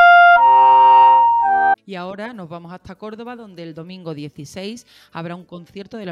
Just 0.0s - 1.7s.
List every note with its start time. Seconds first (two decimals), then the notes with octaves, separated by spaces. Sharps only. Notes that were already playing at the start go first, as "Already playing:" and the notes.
Already playing: F5
0.37 C4 G4 A#5
1.41 A#3 D#4 G4 G5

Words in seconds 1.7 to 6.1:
Y ahora nos vamos hasta Córdoba, donde el domingo 16 habrá un concierto de la